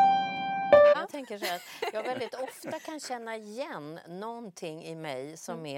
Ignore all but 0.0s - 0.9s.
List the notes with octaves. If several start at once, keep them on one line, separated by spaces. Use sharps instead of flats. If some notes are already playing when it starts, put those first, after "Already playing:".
Already playing: G5
D5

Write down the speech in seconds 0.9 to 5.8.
Ja. Jag tänker så att jag väldigt ofta kan känna igen någonting i mig som Mm.